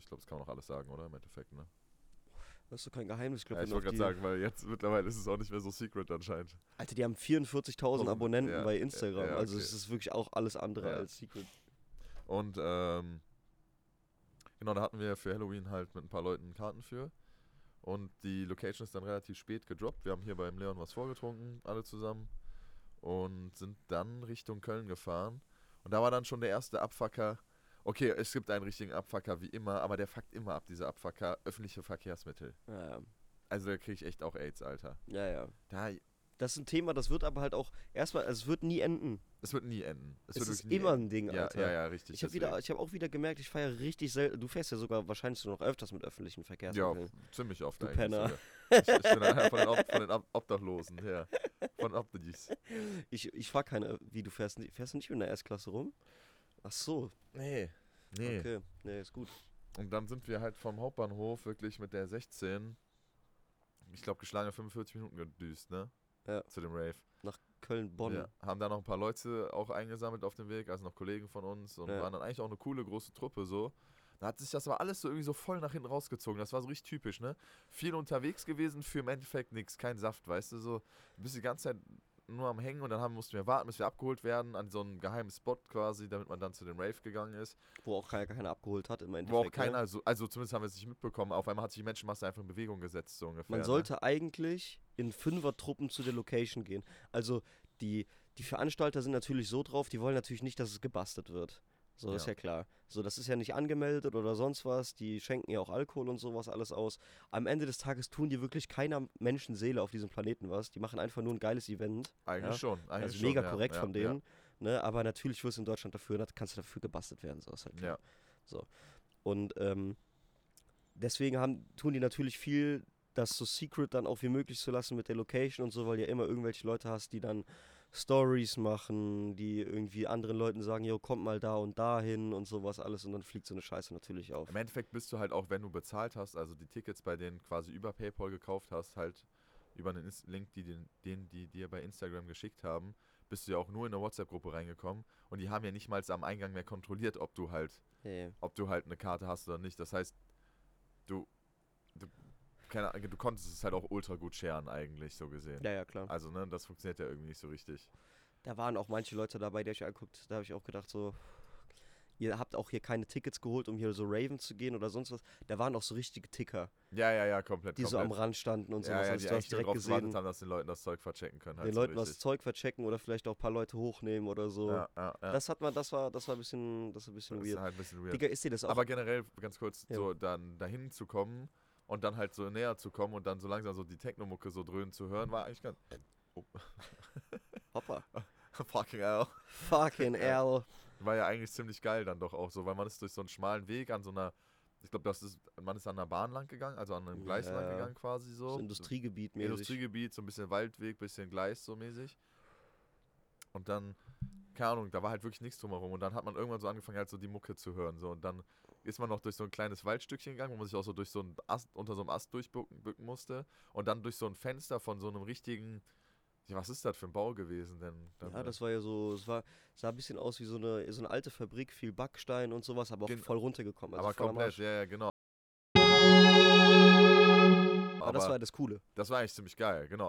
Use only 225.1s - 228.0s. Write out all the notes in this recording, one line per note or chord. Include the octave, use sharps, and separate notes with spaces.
F#3 G#4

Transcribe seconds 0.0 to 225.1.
Ich glaube, das kann man auch alles sagen, oder? Im Endeffekt, ne? Das ist doch kein Geheimnis. Ich glaub, Ja, ich wenn wollte gerade sagen, weil jetzt mittlerweile ist es auch nicht mehr so secret anscheinend. Alter, die haben 44.000 Abonnenten Ja, bei Instagram. ja, Also okay. es ist wirklich auch alles andere als Secret. Und ähm, genau, da hatten wir für Halloween halt mit ein paar Leuten Karten für. Und die Location ist dann relativ spät gedroppt. Wir haben hier beim Leon was vorgetrunken, alle zusammen. Und sind dann Richtung Köln gefahren. Und da war dann schon der erste Abfucker. Okay, es gibt einen richtigen Abfucker wie immer, aber der fuckt immer ab, dieser Abfucker, öffentliche Verkehrsmittel. Ja, ja. Also da kriege ich echt auch AIDS, Alter. ja, ja. Da, Das ist ein Thema, das wird aber halt auch erstmal, also es wird nie enden. es wird nie enden. Es, wird ist immer enden. ein Ding, Ja, Alter. ja, ja, richtig. Ich habe habe auch wieder gemerkt, ich feiere richtig selten. Du fährst ja sogar wahrscheinlich noch öfters mit öffentlichen Ja, Verkehrsmitteln. ziemlich oft Du eigentlich. Penner. Ich, ich bin einer von den, Ob von den Ob Obdachlosen, ja. Von Obdachis. Ich, ich fahr keine, wie du fährst, nicht- fährst du nicht mit einer S-Klasse rum? Ach so, Nee. Nee. okay, nee, ist gut. Und dann sind wir halt vom Hauptbahnhof wirklich mit der 16, ich glaube, geschlagene 45 Minuten gedüst, ne? Ja. Zu dem Rave. Köln-Bonn. Ja, haben da noch ein paar Leute auch eingesammelt auf dem Weg, also noch Kollegen von uns und waren dann eigentlich auch eine coole große Truppe so. Da hat sich das aber alles so irgendwie so voll nach hinten rausgezogen. Das war so richtig typisch, ne? Viel unterwegs gewesen, für im Endeffekt nichts, kein Saft, weißt du, so. Du bist die ganze Zeit nur am Hängen und dann haben, mussten wir warten, bis wir abgeholt werden an so einem geheimen Spot quasi, damit man dann zu dem Rave gegangen ist. Wo auch keiner, keiner abgeholt hat im Endeffekt. Wo auch keiner, ne? also, also zumindest haben wir es nicht mitbekommen, auf einmal hat sich die Menschenmasse einfach in Bewegung gesetzt, so ungefähr. Man ne? sollte eigentlich in Fünfer-Truppen zu der Location gehen. Also die, die Veranstalter sind natürlich so drauf, die wollen natürlich nicht, dass es gebastelt wird. So ist Ja. ja klar. So, das ist ja nicht angemeldet oder sonst was. Die schenken ja auch Alkohol und sowas alles aus. Am Ende des Tages tun die wirklich keiner Menschenseele auf diesem Planeten was. Die machen einfach nur ein geiles Event. Eigentlich ja? schon. Eigentlich Also schon, mega ja, korrekt ja, von denen. Ne? Aber natürlich wirst du in Deutschland dafür, da kannst du dafür gebastelt werden. So ist halt Ja. klar. ja. So. Und ähm, deswegen haben, tun die natürlich viel, das so secret dann auch wie möglich zu lassen mit der Location und so, weil du ja immer irgendwelche Leute hast, die dann Stories machen, die irgendwie anderen Leuten sagen, jo, kommt mal da und da hin und sowas alles und dann fliegt so eine Scheiße natürlich auf. Im Endeffekt bist du halt auch, wenn du bezahlt hast, also die Tickets bei denen quasi über PayPal gekauft hast, halt über einen Link, die den, den die dir bei Instagram geschickt haben, bist du ja auch nur in eine WhatsApp-Gruppe reingekommen und die haben ja nicht mal am Eingang mehr kontrolliert, ob du halt, Ja, ob du halt eine Karte hast oder nicht. Das heißt, du, du, keine Ahnung, du konntest es halt auch ultra gut scheren eigentlich, so gesehen. ja, ja, klar. Also, ne, das funktioniert ja irgendwie nicht so richtig. Da waren auch manche Leute dabei, die ich anguckt, da habe ich auch gedacht, so, ihr habt auch hier keine Tickets geholt, um hier so Raven zu gehen oder sonst was. Da waren auch so richtige Ticker, Ja, ja, ja, komplett. die so komplett. am Rand standen und ja, sowas. ja, also die hast direkt gesehen, haben, dass den Leuten das Zeug verchecken können. Halt den so Leuten das richtig. Zeug verchecken oder vielleicht auch ein paar Leute hochnehmen oder so. Ja, ja, ja. Das hat man, das war, das war ein bisschen, das war ein bisschen das ist weird. halt ein bisschen weird. Digga, ist dir das auch? Aber generell, ganz kurz, Ja. so dann dahin zu kommen und dann halt so näher zu kommen und dann so langsam so die Technomucke so dröhnen zu hören, war eigentlich ganz. Oh, Hoppa. fucking hell. Fucking Ja. L. War ja eigentlich ziemlich geil dann doch auch so, weil man ist durch so einen schmalen Weg an so einer. Ich glaube, das ist, man ist an der Bahn lang gegangen, also an einem Gleis Ja. lang gegangen quasi so. So Industriegebiet mäßig. Industriegebiet, so ein bisschen Waldweg, bisschen Gleis so mäßig. Und dann, keine Ahnung, da war halt wirklich nichts drumherum. Und dann hat man irgendwann so angefangen, halt so die Mucke zu hören. So. Und dann ist man noch durch so ein kleines Waldstückchen gegangen, wo man sich auch so durch so einen Ast, unter so einem Ast durchbücken bücken musste. Und dann durch so ein Fenster von so einem richtigen. Ja, was ist das für ein Bau gewesen denn? Dann, Ja, das war ja so, es war, sah ein bisschen aus wie so eine, so eine alte Fabrik, viel Backstein und sowas, aber auch Gen- voll runtergekommen. Also aber komplett, ja, ja, genau.